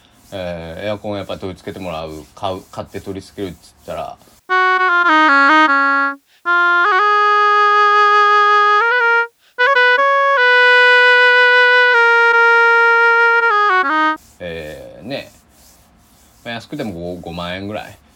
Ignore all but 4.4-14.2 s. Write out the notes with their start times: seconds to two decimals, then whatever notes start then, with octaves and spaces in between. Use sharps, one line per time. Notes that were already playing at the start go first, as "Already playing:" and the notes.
4.50 F#4
4.79 F#4
4.89 F4
5.04 F4
5.09 D#4
5.28 C#4
5.49 D#4
5.68 C#4
6.46 F4
6.85 G#4
6.92 F#4
6.99 G#4
8.81 A#4
8.91 B4
9.00 A#4
9.59 B4
9.67 C#5
9.75 B4
9.98 C#5
10.38 B4
11.94 A#4
12.33 A#4
13.41 A#4
13.51 G#4
13.70 F#4
13.83 C#4
13.90 D#4